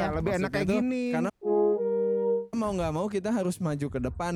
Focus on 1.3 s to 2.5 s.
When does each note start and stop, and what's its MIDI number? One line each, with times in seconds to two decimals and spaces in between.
1.43 1.75 56
1.43 1.75 65
1.43 1.75 68
1.77 2.42 55
1.77 2.42 70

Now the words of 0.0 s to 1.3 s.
ya. lebih enak Maksudnya kayak tuh, gini Karena